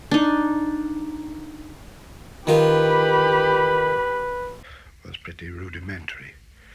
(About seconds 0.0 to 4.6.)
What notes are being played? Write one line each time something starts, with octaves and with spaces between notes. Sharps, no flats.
D4 D#4
D#3 F4 G4 B4 B5